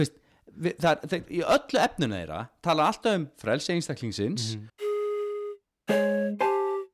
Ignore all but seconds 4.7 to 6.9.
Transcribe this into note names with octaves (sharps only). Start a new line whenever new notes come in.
G#4
G#3 G#4 C5 C#5
G4 C5 G#5 A5